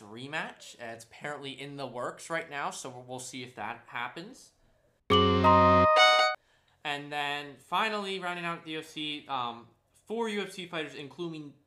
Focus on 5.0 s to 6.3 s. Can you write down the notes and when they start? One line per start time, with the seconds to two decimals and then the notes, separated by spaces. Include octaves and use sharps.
5.10 F#2 C4 G#4 D6 F#7
5.44 D#5 A#5 C6
5.96 F#5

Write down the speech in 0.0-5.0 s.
rematch. Uh, It's apparently in the works right now, so we'll see if that happens.